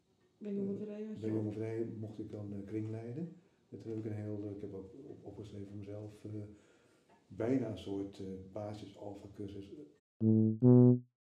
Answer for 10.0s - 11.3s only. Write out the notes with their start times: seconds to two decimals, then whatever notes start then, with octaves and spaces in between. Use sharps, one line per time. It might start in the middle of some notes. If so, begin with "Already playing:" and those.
10.22 A2
10.63 B2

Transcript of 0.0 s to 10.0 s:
Bij Jonge Vrij bij Jonge Vrij mocht ik dan eh, kring leiden. En toen heb ik een heel, ik heb ook op, opgeschreven voor mezelf, eh, bijna een soort eh basis alpha cursus